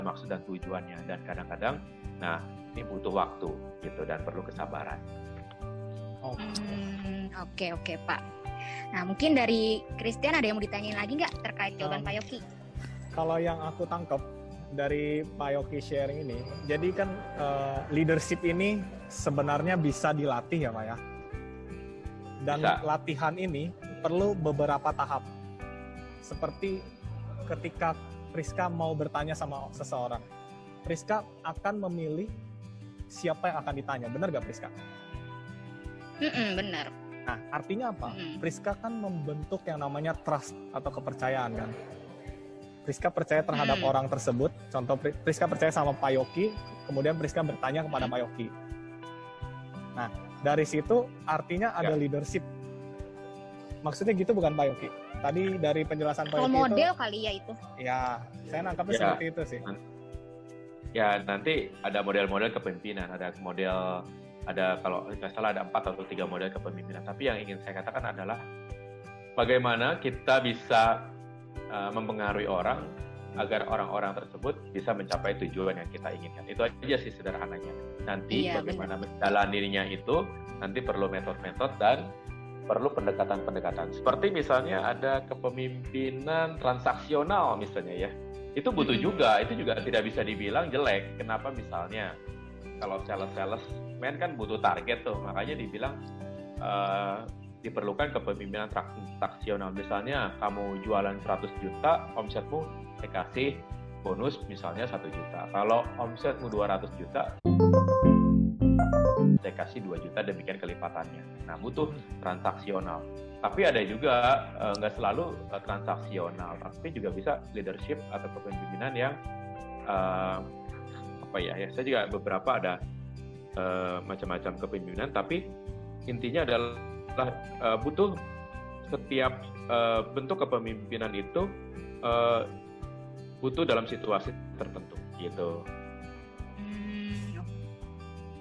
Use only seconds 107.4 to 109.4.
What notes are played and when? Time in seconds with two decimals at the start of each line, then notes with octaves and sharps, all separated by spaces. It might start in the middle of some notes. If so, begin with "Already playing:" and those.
107.45 G2 F3 C4 F4
107.60 A4
107.73 C5
107.88 C5
108.02 C2 C3 F3 A3 C4
108.60 A1 A2 F3 C4
108.79 F5
108.93 D5
109.05 C5
109.17 D3 G3 C4 A4